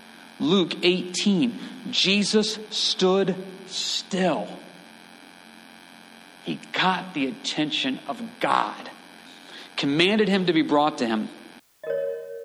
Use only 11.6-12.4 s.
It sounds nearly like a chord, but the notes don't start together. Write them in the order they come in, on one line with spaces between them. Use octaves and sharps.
D#5 A#4 C#5